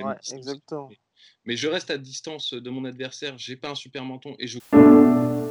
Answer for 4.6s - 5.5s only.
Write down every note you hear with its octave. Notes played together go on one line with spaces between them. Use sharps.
B2 A3 D4